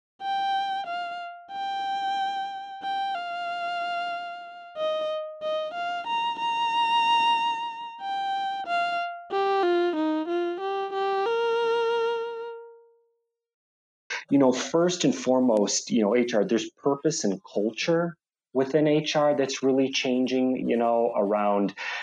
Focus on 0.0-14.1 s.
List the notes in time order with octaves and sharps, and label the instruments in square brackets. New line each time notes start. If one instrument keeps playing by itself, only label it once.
[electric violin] G5
F5
G5
G5
F5
D#5
D#5
F5
A#5
A#5
G5
F5
G4
F4
D#4
F4
G4
G4
A#4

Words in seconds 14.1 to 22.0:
you know, first and foremost, you know, HR there's purpose and culture within HR that's really changing, you know, around